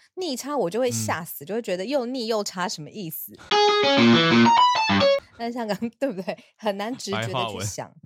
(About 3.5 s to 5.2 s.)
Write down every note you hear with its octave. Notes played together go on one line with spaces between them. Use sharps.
G#4
G#4
C#4
A#2
E3
A#2
A#5
B5
A5
G2
C#5